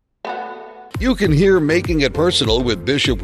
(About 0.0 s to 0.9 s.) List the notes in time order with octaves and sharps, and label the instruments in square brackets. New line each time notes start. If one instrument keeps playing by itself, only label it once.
[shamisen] A3 B3 F#4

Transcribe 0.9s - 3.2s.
You can hear Making It Personal with Bishop